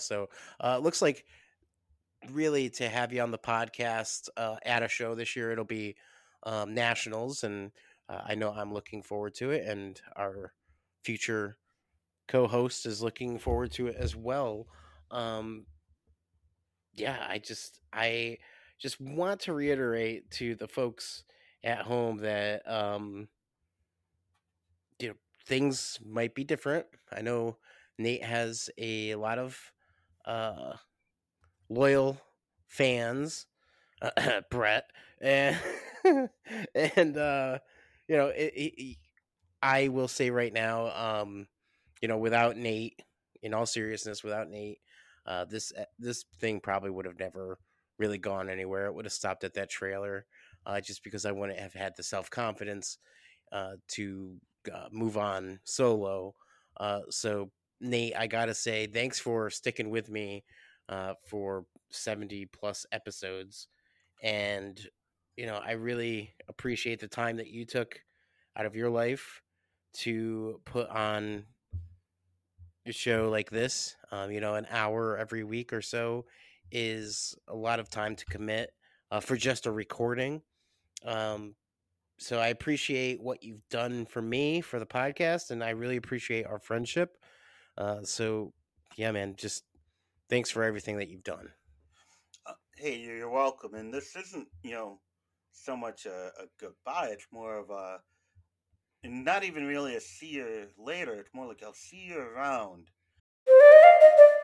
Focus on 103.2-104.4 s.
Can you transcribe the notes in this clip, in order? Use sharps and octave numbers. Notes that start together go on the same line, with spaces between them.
C5
D5
D#5
F5
D#5
D5